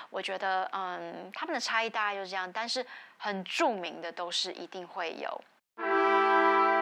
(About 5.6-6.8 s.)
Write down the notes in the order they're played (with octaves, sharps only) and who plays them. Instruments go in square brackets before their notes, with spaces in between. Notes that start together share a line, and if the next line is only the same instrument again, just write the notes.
[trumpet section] A3 E4 G4